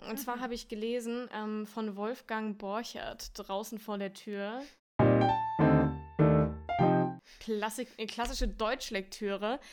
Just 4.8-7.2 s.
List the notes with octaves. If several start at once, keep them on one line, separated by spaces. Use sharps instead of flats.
A#2 G3 C4 D#4
G5
A5
D#2 D3 A3 C4 D#4
D#2 D#3 A3 D4
F5
C3 F3 C4 D#4 G5